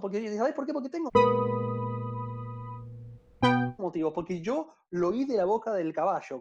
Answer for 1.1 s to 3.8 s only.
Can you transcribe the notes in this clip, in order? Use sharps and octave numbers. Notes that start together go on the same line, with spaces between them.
A#2 G#3 B3 A#4 B4 B5 D#6
B2 B3 G5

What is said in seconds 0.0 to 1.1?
porque ¿sabes por qué? Porque tengo